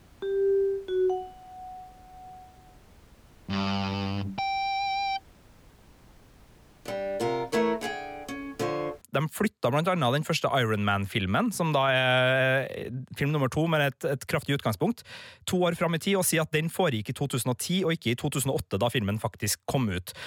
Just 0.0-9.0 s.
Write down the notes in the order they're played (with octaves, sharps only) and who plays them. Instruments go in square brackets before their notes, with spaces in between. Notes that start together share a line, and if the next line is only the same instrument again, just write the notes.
[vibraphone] G4
F#4
F#5
[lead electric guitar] G2
G5
[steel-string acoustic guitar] G3 D4
C3 F4 A#4
E3 A3 E4 A#4 C#5
D3 G#4 F5 G5
C#4
D3 F3 C5 C#5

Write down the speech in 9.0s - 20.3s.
De flytta blant annet den første Iron Man-filmen, som da er film nummer to med et, et kraftig utgangspunkt, to år fram i tid, og sier at den foregikk i 2010 og ikke i 2008, da filmen faktisk kom ut.